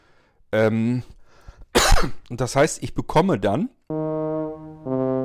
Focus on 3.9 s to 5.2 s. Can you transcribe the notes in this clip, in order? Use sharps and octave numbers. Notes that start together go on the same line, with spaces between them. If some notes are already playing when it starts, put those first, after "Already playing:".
Already playing: D#3
C3